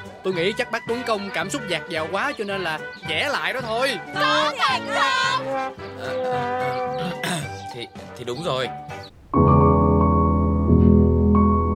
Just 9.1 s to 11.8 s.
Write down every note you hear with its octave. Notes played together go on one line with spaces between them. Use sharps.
E1 E2 C#3 C#6
D6
C#6
C#6
E1 E2 B2 G#3
C#6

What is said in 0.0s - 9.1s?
Tôi nghĩ chắc bác Tuấn Công cảm xúc dạt dào quá cho nên là vẽ lại đó thôi. Có thành không? Thì thì đúng rồi.